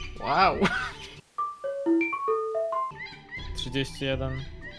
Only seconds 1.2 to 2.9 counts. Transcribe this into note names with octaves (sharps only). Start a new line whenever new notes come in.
D6
C#5
E4
D7
C#6
A4
E5
C6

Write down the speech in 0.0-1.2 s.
Wow!